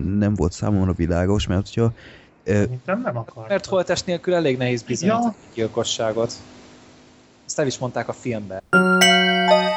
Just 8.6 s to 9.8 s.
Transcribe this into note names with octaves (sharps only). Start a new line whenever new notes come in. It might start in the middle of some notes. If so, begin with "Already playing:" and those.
F#3 F6
F5 G6 B6 C#7 F#7
D#5 A5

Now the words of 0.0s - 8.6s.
nem volt számomra világos, mert hogyha Szerintem nem akar. Mert holtest nélkül elég nehéz bizonyítani Ja. a gyilkosságot. Ezt el is mondták a filmbe.